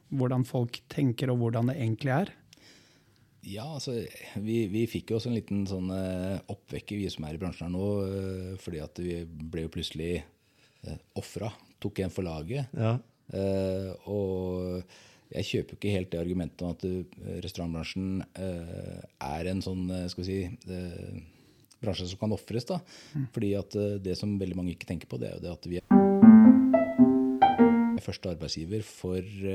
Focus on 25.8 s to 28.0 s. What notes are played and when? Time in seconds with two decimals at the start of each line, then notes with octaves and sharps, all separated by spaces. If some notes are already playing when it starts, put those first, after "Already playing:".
25.91 G3
26.22 A2
26.45 C4
26.73 E5
26.98 C3
27.42 G5
27.58 A#3